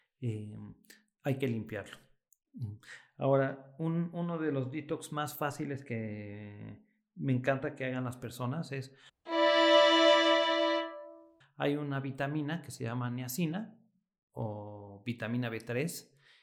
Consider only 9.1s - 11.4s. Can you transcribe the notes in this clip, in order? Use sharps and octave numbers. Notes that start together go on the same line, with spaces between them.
E4 D5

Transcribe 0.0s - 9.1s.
eh, hay que limpiarlo. Ahora, uno de los detox más fáciles que me encanta que hagan las personas es,